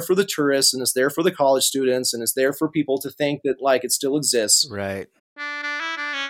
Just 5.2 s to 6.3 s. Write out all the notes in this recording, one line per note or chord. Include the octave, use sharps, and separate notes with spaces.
D4
D4
E4
D4
C#4